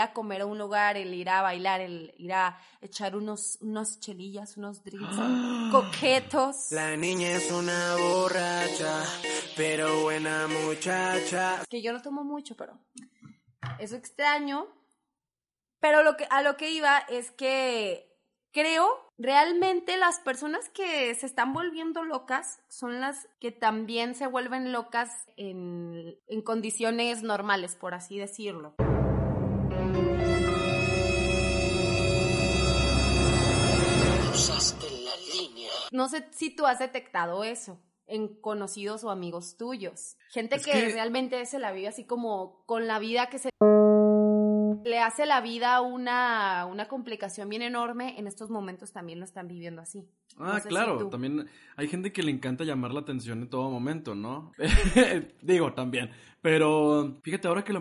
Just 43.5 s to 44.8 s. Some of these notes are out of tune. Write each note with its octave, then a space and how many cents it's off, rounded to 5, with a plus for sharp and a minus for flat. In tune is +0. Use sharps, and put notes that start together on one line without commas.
G#3 +25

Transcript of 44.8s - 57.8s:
le hace la vida una, una complicación bien enorme, en estos momentos también lo están viviendo así. No Ah, sé claro, también hay gente que le encanta llamar la atención en todo momento, ¿no? Digo, también. Pero fíjate, ahora que lo